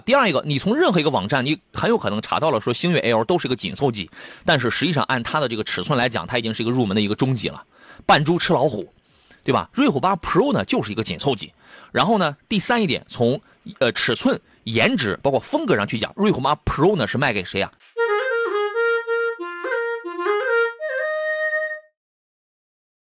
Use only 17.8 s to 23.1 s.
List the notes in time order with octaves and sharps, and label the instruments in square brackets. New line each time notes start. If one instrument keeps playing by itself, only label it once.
[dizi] A#4
G#4
C5
A#4
F4
G#4
A#4
A#4
F4
C5
A#4
F4
F4
G#4
C5
A#4
D#5
C5
D#5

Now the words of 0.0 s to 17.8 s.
第二一个，你从任何一个网站，你很有可能查到了说星越 L 都是一个紧凑级，但是实际上按它的这个尺寸来讲，它已经是一个入门的一个中级了，扮猪吃老虎，对吧？瑞虎八 Pro 呢就是一个紧凑级。然后呢，第三一点，从呃尺寸。颜值包括风格上去讲，瑞虎8 Pro 呢是卖给谁啊？